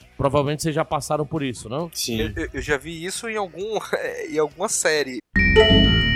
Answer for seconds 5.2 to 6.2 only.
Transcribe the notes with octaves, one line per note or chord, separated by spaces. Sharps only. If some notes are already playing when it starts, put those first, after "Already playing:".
F1 C2 A#6 D7
A4 E5 F#7
G1 F2 G#2
A1
D1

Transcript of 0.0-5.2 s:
Provavelmente vocês já passaram por isso, não? Sim. Eu, eu, já vi isso em algum em alguma série.